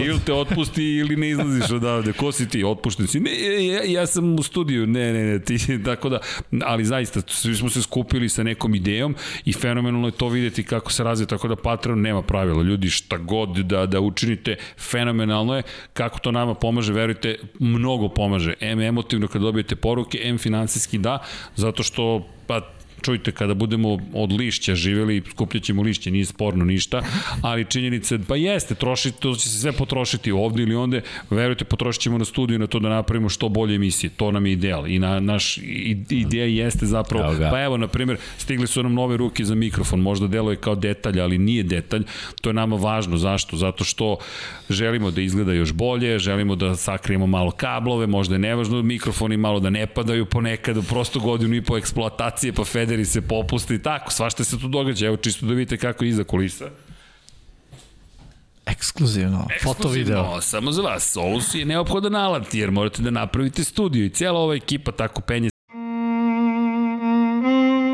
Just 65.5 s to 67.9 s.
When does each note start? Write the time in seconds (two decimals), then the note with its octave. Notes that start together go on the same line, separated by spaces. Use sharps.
65.74 A#3
67.01 A#3
67.44 C4